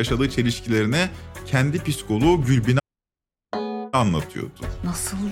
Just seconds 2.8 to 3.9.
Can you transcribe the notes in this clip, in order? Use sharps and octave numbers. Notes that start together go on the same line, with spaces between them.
A3 B3 G#4 C#5 G#5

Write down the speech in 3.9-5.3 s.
anlatıyordu. Nasıl